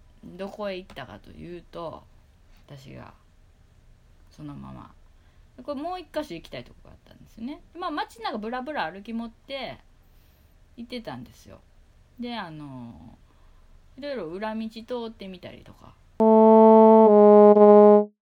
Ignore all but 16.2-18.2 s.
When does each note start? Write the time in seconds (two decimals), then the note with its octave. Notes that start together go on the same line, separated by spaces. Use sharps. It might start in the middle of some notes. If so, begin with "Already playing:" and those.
Already playing: A3
17.08 G#3
17.56 G#3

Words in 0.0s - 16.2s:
どこへ行ったかというと私がそのまま。これもう一箇所行きたいとこがあったんですよね。まあ街中ブラブラ歩き持って行ってたんですよ。であのいろいろ裏道通ってみたりとか、